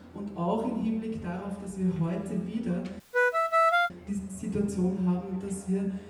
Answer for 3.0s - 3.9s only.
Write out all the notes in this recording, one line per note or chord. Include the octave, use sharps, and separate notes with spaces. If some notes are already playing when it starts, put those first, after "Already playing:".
B4
E5
E5
F5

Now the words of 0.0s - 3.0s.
und auch im Hinblick darauf, dass wir heute wieder